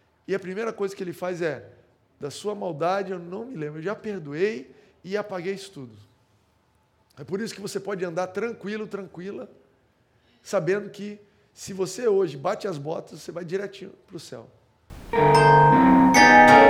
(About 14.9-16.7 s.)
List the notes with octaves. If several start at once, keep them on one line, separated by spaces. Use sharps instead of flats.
D3 A3 A#4
C5 A#5
F#2 E3 C4
B3 D#4 G4 G#4 D5 A6 B6 C#7
C#3 A3 A#4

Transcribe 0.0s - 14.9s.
e a primeira coisa que ele faz é: da sua maldade eu não me lembro, eu já perdoei e apaguei isso tudo. É por isso que você pode andar tranquilo, tranquila, sabendo que se você hoje bate as botas, você vai direitinho para o céu.